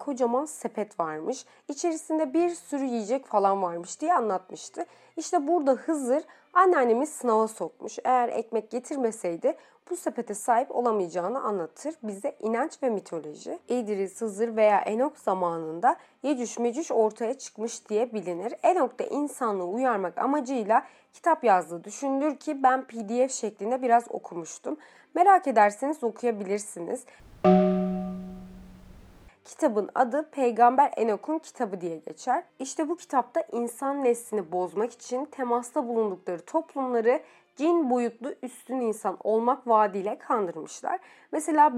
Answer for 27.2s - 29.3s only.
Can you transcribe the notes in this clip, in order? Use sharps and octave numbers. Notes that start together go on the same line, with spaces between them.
F#3 F#4 F#5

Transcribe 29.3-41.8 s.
Kitabın adı Peygamber Enok'un kitabı diye geçer. İşte bu kitapta insan neslini bozmak için temasta bulundukları toplumları cin boyutlu üstün insan olmak vaadiyle kandırmışlar. Mesela